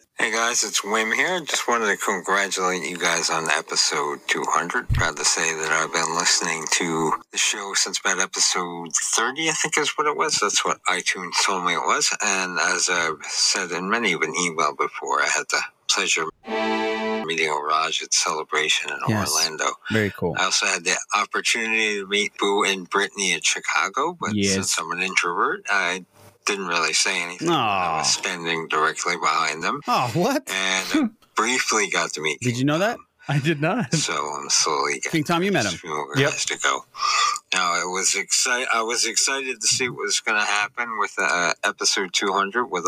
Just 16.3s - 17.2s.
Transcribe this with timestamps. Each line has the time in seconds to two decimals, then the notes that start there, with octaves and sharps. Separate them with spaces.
16.48 A3 E4 G4